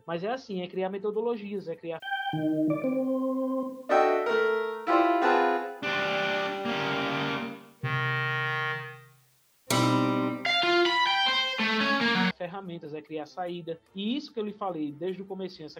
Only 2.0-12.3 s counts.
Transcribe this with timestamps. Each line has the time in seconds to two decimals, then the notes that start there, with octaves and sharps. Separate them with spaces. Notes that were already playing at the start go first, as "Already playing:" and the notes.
2.02 G5
2.33 D#3
2.70 D5
2.84 C4
3.89 D4 F#4 A4 D#5 E5 G5
4.26 A3 A#4
4.87 E4 F4 G4 C5 D5
5.22 C4 F4 G#4 B4 F#5 A5
5.83 G3 D4 C5
6.65 A#3 C#4
7.83 C3 D#3
9.70 B2 G3 B3 C4 D#4 E4 B5
10.46 F5
10.63 F4
10.86 B5
11.06 G5
11.26 C5
11.59 A3
11.81 C#4
12.01 A#3
12.15 F#3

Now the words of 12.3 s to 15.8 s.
ferramentas, é criar saída. E isso que eu lhe falei desde o começo, essa